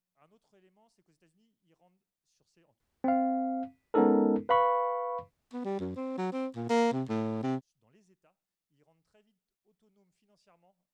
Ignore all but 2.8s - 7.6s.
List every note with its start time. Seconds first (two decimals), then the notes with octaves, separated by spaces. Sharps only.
3.04 C4 F5
3.94 G#3 B3 C#4 D#4 A4 A#4
4.49 B4 F5 B5 C#6
5.53 B3
5.65 G3
5.79 F#2
5.96 C4
6.18 F#3
6.32 C4
6.56 A#2
6.70 A#3
6.92 C3
7.09 A2
7.43 C3